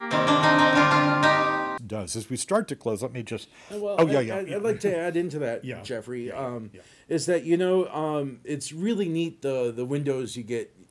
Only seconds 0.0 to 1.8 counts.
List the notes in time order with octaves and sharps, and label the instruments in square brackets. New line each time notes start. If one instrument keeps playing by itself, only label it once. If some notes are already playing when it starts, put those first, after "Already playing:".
Already playing: [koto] A#3 G4
C3 D#3 G3 C4
A#3 D4
C4 D#4
C4 D#4
D3 G3 D4 F4
D4 F4
D#4 G4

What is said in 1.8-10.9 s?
does. As we start to close, let me just. Well, oh yeah, I, yeah. I, yeah. would like to add into that, Yeah. Jeffrey. Um, yeah. Is that you know um, it's really neat the the windows you get